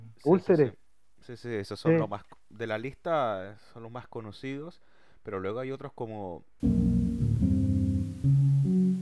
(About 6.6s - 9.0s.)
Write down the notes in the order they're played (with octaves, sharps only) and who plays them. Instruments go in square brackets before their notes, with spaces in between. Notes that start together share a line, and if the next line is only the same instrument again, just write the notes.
[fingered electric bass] B1 F2 A#3 C#4
D2 A2
E2 G2 B2 C4
C#3
F#3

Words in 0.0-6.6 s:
úlceres. Sí, sí, esos son los más. De la lista son los más conocidos, pero luego hay otros como